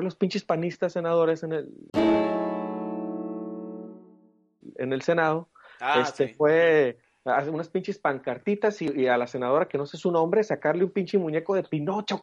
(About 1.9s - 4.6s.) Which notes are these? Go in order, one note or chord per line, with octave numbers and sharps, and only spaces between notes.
F#3 A3 D#4 E4 G#4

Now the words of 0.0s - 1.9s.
los pinches panistas senadores en el,